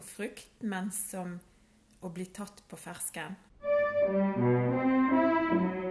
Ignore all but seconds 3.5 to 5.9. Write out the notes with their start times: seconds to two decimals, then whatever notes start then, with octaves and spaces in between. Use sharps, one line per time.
3.66 D5
4.09 G3
4.41 B2
4.73 C4
5.14 E4
5.58 F#3